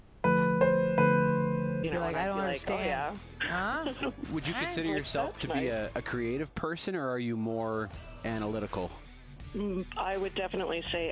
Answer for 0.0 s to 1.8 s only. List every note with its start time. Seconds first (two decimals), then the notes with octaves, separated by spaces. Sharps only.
0.24 D3 F3 A3 B4
0.61 C5
0.97 D3 F3 A3 B4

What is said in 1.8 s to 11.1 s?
you you'd know, be like, I don't be like, oh, understand. yeah. Huh? Would you consider yourself to that's be a, a creative person, or are you more analytical? Mm, I would definitely say